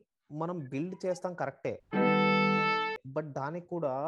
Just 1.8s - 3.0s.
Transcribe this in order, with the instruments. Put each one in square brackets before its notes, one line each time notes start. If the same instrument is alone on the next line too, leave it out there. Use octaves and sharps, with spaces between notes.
[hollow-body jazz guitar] D#3 G3 B3 D#4 [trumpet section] A4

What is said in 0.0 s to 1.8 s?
మనం బిల్డ్ చేస్తాం కరెక్టే.